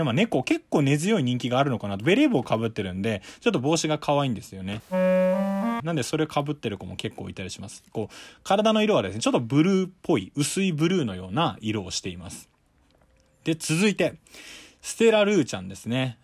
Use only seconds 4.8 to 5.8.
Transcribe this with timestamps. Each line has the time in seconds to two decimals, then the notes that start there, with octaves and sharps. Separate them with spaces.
4.92 F#3
5.33 G3
5.62 A#3